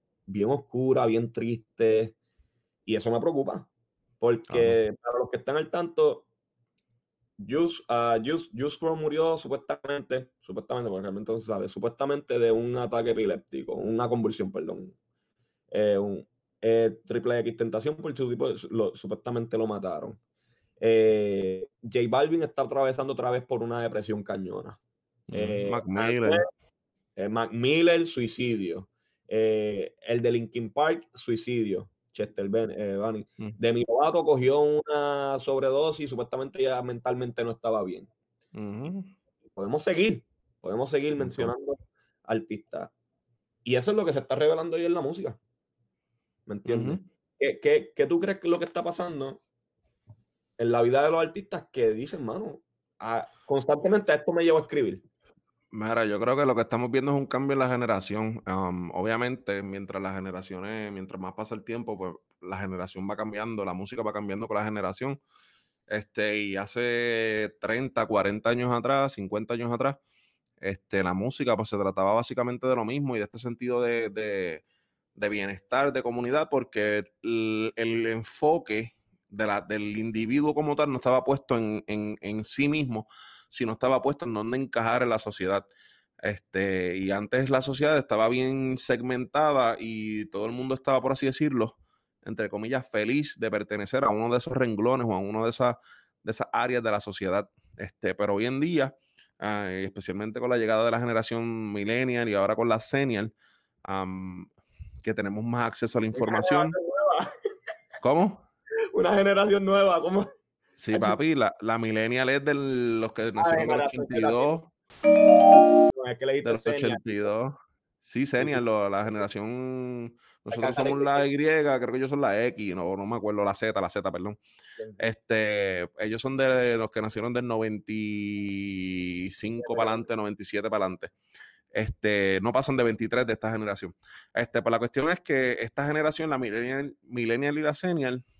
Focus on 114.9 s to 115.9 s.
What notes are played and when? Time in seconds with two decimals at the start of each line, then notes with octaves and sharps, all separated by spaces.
115.03 G3 A#3 D#4 D5
115.16 D#5
115.28 F5
115.40 G5
115.52 A#3 D4 F4 D#5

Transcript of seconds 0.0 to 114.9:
bien oscura, bien triste. Y eso me preocupa. Porque para los que están al tanto, Juice, uh, murió supuestamente, supuestamente, porque realmente no se sabe, supuestamente de un ataque epiléptico, una convulsión, perdón. Eh, un, eh, triple X tentación, por su tipo, supuestamente lo mataron. Eh, J Balvin está atravesando otra vez por una depresión cañona. Mm, Mac Miller. Mac Miller, suicidio. El de Linkin Park, suicidio. Chester ben, eh, mm. De mi novato cogió una sobredosis y supuestamente ya mentalmente no estaba bien. Podemos seguir, podemos seguir mencionando artistas. Y eso es lo que se está revelando hoy en la música. ¿Me entiendes? ¿Qué, tú crees que es lo que está pasando en la vida de los artistas que dicen, mano, constantemente esto me llevo a escribir? Mira, yo creo que lo que estamos viendo es un cambio en la generación. Um, obviamente, mientras las generaciones, mientras más pasa el tiempo, pues la generación va cambiando, la música va cambiando con la generación. Este, y hace 30, 40 años atrás, 50 años atrás, este, la música pues se trataba básicamente de lo mismo y de este sentido de, de, bienestar, de comunidad, porque el, enfoque de la, del individuo como tal no estaba puesto en, en, en sí mismo, si no estaba puesto en dónde encajar en la sociedad. Este, y antes la sociedad estaba bien segmentada y todo el mundo estaba, por así decirlo, entre comillas, feliz de pertenecer a uno de esos renglones o a uno de esas, de esas áreas de la sociedad. Este, pero hoy en día, ah, especialmente con la llegada de la generación millennial y ahora con la senior, que tenemos más acceso a la información. ¿Cómo? Una generación nueva, ¿cómo? Sí, papi, la, la millennial es de los que nacieron en el 82,